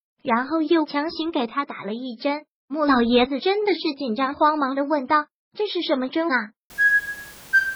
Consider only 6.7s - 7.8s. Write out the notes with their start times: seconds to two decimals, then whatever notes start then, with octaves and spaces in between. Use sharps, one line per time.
6.79 G#6
7.53 G6